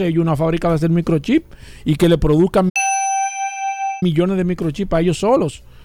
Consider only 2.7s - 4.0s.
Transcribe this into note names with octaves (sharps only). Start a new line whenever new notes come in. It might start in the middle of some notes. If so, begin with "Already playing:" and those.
G5 E7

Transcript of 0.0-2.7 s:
ellos una fábrica de hacer microchip y que le produzcan